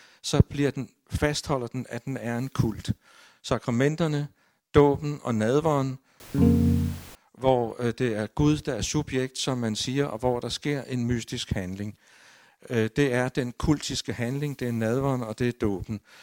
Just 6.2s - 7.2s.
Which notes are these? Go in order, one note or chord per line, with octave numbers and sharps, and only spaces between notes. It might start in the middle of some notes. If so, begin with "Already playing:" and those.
F2 C#3 A#3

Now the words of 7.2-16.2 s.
hvor øh, det er Gud, der er subjekt, som man siger, og hvor der sker en mystisk handling. Øh, det er den kultiske handling, det er nadveren og det er dåben.